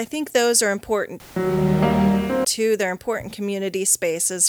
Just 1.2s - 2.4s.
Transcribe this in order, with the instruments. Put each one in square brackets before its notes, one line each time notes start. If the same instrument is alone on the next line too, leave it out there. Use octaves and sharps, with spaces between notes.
[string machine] D#2 D#3 G3 [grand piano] F#3
[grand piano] A#3
C4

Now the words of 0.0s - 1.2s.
think those are important